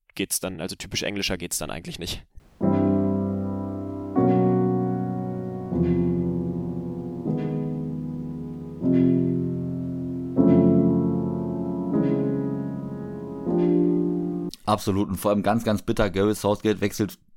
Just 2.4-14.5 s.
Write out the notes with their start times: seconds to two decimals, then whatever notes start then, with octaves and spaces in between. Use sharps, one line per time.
2.61 G2 E3 G3 C4 E4
4.16 B2 F#3 A#3 C#4 F#4
5.71 E2 C3 F3
7.25 D#3 G#3 B3
8.81 F2 C3 F3
10.36 F#2 C#3 F3 A3 C4
11.91 C#3 E3 G#3 C4
13.46 F3 A#3 D4 G4